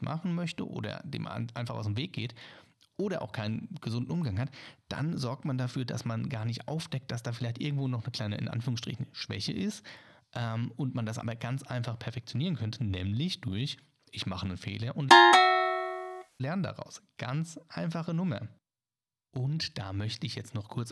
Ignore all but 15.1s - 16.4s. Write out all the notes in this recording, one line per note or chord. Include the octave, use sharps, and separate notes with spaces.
F4 G#5 A#5
F#4 E5